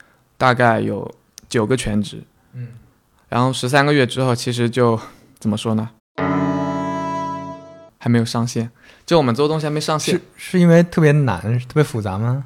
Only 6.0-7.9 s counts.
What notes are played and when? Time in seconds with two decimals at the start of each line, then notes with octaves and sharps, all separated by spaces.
6.18 F#2 D3 E4